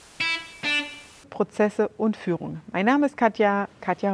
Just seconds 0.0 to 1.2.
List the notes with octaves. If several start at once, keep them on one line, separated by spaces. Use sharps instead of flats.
E4
D4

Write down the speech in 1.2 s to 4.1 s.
Prozesse und Führung. Mein Name ist Katja, Katja